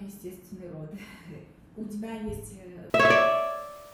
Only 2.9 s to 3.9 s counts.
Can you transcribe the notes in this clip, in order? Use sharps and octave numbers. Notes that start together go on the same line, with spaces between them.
E5
C#5
E5
D5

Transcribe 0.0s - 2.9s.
естественные роды. У тебя есть э,